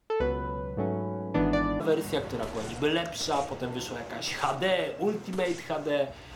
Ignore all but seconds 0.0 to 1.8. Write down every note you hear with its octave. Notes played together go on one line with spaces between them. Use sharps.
A4
C#2 B2 F#3 B3 B4
G#2 F#3 A3 C#4
G#1 G#2 E3 B3 D4
D5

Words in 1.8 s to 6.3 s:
wersja, która była niby lepsza, potem wyszła jakaś HD, Ultimate HD,